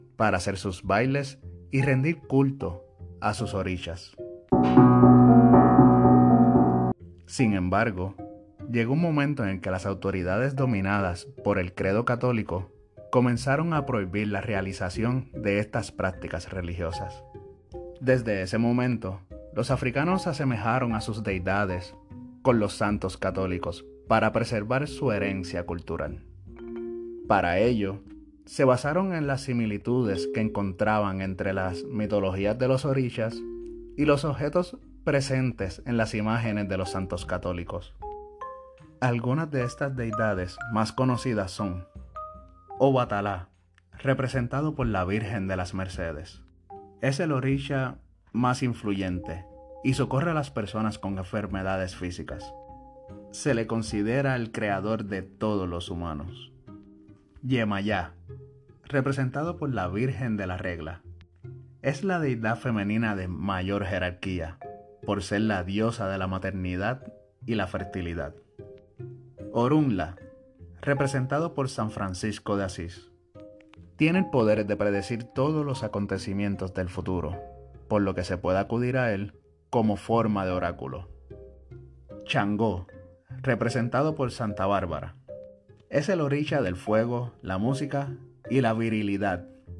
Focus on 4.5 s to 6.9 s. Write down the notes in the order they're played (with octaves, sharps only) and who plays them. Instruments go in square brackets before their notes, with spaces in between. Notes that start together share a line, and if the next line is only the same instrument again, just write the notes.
[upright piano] B1
B2
B1
A#3
B1
B2
B1
A#3
B1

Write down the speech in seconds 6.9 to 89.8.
Sin embargo, llegó un momento en el que las autoridades dominadas por el credo católico comenzaron a prohibir la realización de estas prácticas religiosas. Desde ese momento, los africanos se asemejaron a sus deidades con los santos católicos para preservar su herencia cultural. Para ello, se basaron en las similitudes que encontraban entre las mitologías de los orillas y los objetos presentes en las imágenes de los santos católicos. Algunas de estas deidades más conocidas son Obatalá, representado por la Virgen de las Mercedes. Es el orisha más influyente y socorre a las personas con enfermedades físicas. Se le considera el creador de todos los humanos. Yemayá, representado por la Virgen de la Regla, es la deidad femenina de mayor jerarquía, por ser la diosa de la maternidad y la fertilidad. Orunla, representado por San Francisco de Asís, tiene el poder de predecir todos los acontecimientos del futuro, por lo que se puede acudir a él como forma de oráculo. Changó, representado por Santa Bárbara, es el orilla del fuego, la música y la virilidad.